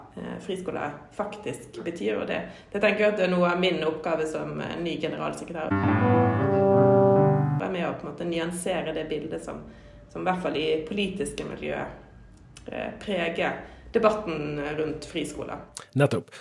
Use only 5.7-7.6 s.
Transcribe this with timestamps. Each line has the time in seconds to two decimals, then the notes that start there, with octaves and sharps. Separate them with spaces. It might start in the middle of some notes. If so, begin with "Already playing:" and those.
Already playing: G2
5.83 G2
5.88 A2
6.01 B3
6.13 E3
6.38 C#3 G3
6.71 B2
6.77 C#3
7.16 D3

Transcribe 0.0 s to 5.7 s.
eh, friskole faktisk betyr. og det, det tenker jeg at det er noe av min oppgave som eh, ny generalsekretær.